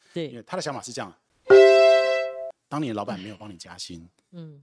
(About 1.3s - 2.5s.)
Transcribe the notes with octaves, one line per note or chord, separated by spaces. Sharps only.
G4 C5 E5